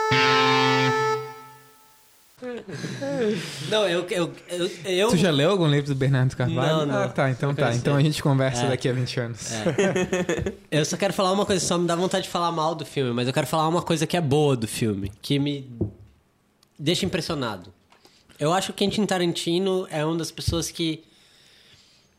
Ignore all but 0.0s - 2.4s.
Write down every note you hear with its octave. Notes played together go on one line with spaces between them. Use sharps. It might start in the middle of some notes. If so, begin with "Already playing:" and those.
Already playing: A4
C3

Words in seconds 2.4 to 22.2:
não, eu, eu, eu, eu- Tu já leu algum livro do Bernardo Carvalho? Não, não. Ah, tá, então tá. Então é. a gente conversa É. daqui a 20 anos. Eu só quero falar uma coisa, só me dá vontade de falar mal do filme, mas eu quero falar uma coisa que é boa do filme, que me deixa impressionado. Eu acho que Quentin Tarantino é uma das pessoas que.